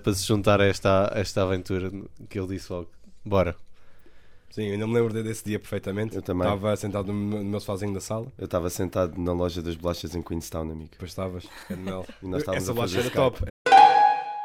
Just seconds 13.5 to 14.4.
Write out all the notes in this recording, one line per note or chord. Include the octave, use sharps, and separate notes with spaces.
B4
G5
G#5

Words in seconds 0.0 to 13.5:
para se juntar a esta, a esta aventura. Que ele disse logo: Bora. Sim, eu ainda me lembro de- desse dia perfeitamente. Eu também. Estava sentado no meu, no meu sofazinho da sala. Eu estava sentado na loja das bolachas em Queenstown, amigo. Depois estavas. E nós estávamos Essa a loja fazer era Skype. top.